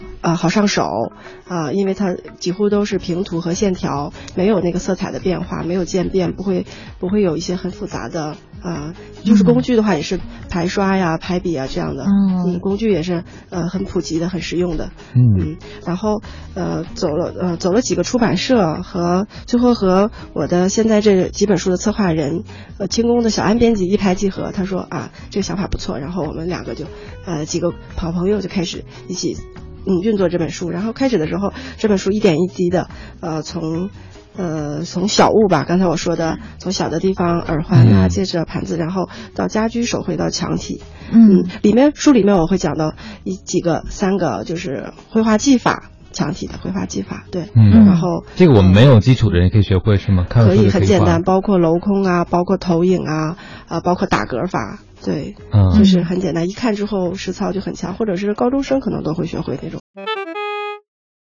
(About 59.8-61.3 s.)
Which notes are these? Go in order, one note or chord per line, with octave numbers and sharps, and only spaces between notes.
G3
A4
G4
E4
G#4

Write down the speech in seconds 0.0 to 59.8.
啊、好上手啊、因为它几乎都是平涂和线条，没有那个色彩的变化，没有渐变，不会不会有一些很复杂的啊、就是工具的话也是排刷呀、排笔啊这样的，嗯。工具也是呃很普及的、很实用的，嗯。嗯，然后呃走了呃走了几个出版社和最后和我的现在这几本书的策划人呃清宫的小安编辑一拍即合，他说啊这个想法不错，然后我们两个就呃几个好朋友就开始一起嗯运作这本书，然后开始的时候这本书一点一滴的呃从。呃，从小物吧，刚才我说的，从小的地方，耳环啊、嗯戒指、啊、盘子，然后到家居手绘到墙体，嗯嗯，里面书里面我会讲到一几个三个就是绘画技法，墙体的绘画技法，对，嗯然后这个我们没有基础的人可以学会是吗？看可以很简单，包括镂空啊，包括投影啊，啊，包括打格法，对，嗯就是很简单，一看之后实操就很强，或者是高中生可能都会学会那种。